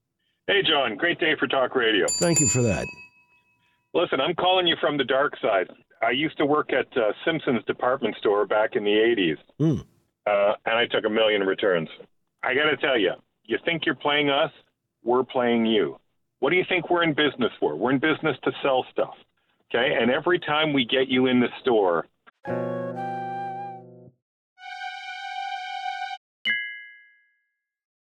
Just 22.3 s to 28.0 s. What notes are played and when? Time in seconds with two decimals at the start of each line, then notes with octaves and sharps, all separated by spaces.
22.45 B2 F3 C#5 G#5
22.95 G5
24.56 F#5 G5
26.45 G#6 B6 C7 F#7